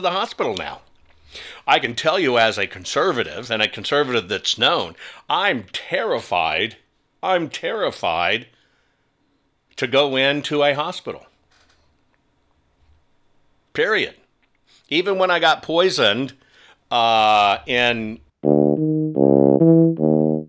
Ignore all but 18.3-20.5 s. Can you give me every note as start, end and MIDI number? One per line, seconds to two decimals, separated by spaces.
18.44 18.75 38
18.77 19.09 51
19.15 19.56 37
19.60 19.89 52
19.99 20.37 39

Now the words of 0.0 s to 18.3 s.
the hospital now. I can tell you, as a conservative, and a conservative that's known, I'm terrified. I'm terrified to go into a hospital. Period. Even when I got poisoned uh, in